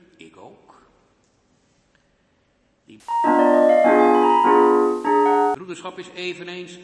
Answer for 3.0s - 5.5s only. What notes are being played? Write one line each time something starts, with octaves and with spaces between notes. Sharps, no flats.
A#5
B3 D4 F4 D#5
D5
D#5
F5
B3 D4 F4 G#4 G#5
G#5
B5
A#5
B5
B3 D4 F4 G#4
D4 G#4 A#5
F#5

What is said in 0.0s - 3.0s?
ik ook. Die